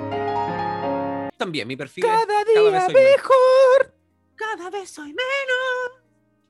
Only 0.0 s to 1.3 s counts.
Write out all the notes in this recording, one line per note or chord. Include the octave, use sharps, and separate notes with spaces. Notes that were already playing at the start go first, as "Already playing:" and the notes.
Already playing: G#2 C#4 D#5
G#3 F5
G#5
A#5
F3
G#5
C#4 F5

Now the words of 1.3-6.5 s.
también mi perfil cada es, día cada mejor. Cada vez soy menos.